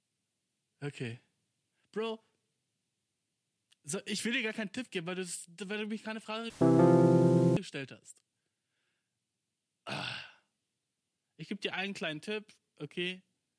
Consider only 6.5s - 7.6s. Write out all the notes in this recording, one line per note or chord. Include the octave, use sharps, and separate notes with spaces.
C3 E3
F3